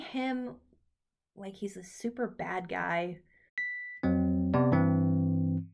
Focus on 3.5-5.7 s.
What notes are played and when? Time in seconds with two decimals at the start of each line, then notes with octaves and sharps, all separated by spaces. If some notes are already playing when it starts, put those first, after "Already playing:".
3.58 B6
4.03 F2 F#3 C4
4.54 C3 B3 D5
4.72 G2 E3 C4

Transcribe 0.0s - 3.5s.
him like he's a super bad guy,